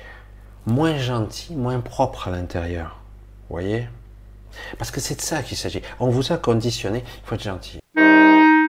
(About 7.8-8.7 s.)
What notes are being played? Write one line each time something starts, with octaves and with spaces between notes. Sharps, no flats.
C3 D#3 G3 D#4